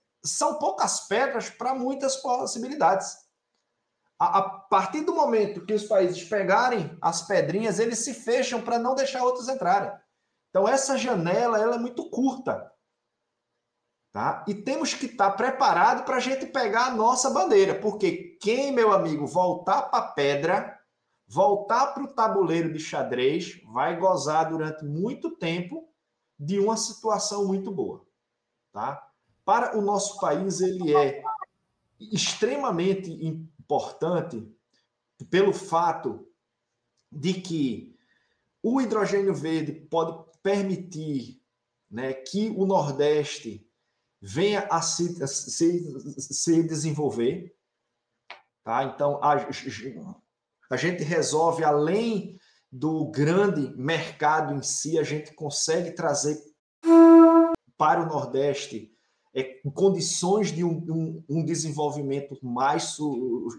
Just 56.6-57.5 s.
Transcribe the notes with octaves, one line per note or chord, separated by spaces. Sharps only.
E4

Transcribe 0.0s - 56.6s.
são poucas pedras para muitas possibilidades. A, a, partir do momento que os países pegarem as pedrinhas, eles se fecham para não deixar outros entrarem. Então, essa janela ela é muito curta. Tá? E temos que estar tá preparado para a gente pegar a nossa bandeira. Porque quem, meu amigo, voltar para a pedra, voltar para o tabuleiro de xadrez, vai gozar durante muito tempo de uma situação muito boa. Tá? Para o nosso país, ele é extremamente importante pelo fato de que o hidrogênio verde pode permitir né, que o Nordeste venha a se, a se, se desenvolver. Tá? Então, a, a gente resolve, além do grande mercado em si, a gente consegue trazer